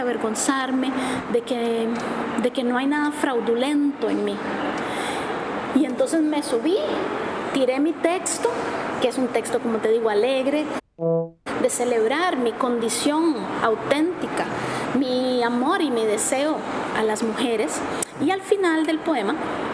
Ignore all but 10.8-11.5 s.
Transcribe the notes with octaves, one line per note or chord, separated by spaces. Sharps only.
E3